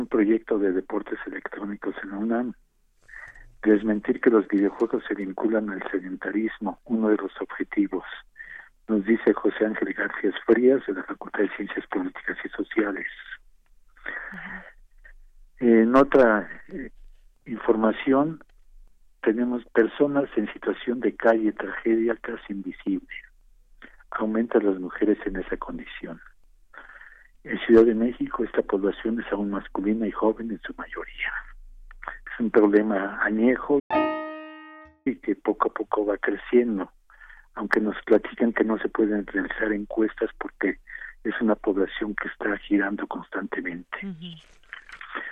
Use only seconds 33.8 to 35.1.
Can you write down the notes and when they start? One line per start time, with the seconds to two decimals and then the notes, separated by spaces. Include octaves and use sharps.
33.90 D#4 D#5 A5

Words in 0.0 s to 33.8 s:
un proyecto de deportes electrónicos en la UNAM. Desmentir que los videojuegos se vinculan al sedentarismo, uno de los objetivos, nos dice José Ángel García Frías de la Facultad de Ciencias Políticas y Sociales. En otra eh, información, tenemos personas en situación de calle, tragedia casi invisible. Aumentan las mujeres en esa condición. En Ciudad de México esta población es aún masculina y joven en su mayoría. Es un problema añejo